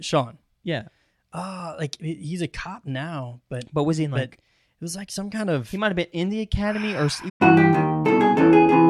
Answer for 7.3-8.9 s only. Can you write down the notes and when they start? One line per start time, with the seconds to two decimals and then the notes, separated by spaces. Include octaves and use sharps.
7.41 G2 E3 F#4
7.57 G4
7.73 D#2 D#3
8.05 C2 B2 A4
8.21 G#4
8.37 E2 C#3 E3 A4
8.53 G#4
8.69 C3 E3 G#4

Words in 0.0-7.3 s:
Sean. Yeah, Ah, like he's a cop now, but but was he in like? It was like some kind of he might have been in the academy, or he